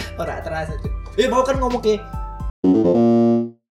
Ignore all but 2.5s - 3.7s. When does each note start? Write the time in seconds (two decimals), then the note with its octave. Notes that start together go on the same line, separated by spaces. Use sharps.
2.64 F#2
2.74 A2
2.84 F2
2.94 A#2